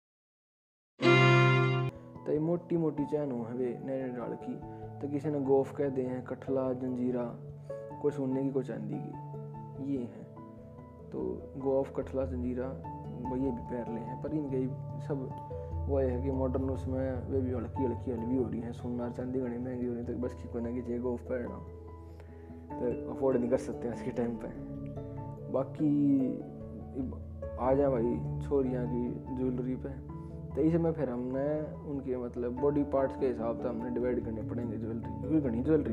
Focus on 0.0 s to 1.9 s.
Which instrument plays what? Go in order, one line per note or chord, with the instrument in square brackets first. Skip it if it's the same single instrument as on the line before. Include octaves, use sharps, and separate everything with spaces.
[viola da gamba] C3 G3 F4